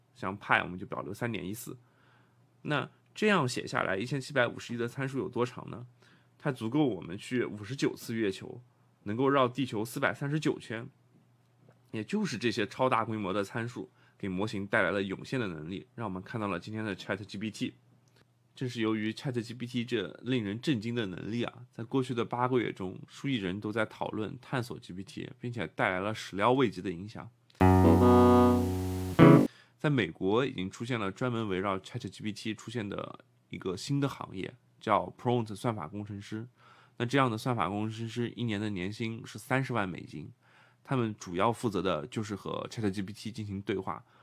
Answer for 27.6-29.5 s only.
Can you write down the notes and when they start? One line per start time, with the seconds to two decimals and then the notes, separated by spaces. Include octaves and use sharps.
27.61 F#2
27.84 E2
28.01 B2
29.19 G1 C#3 E3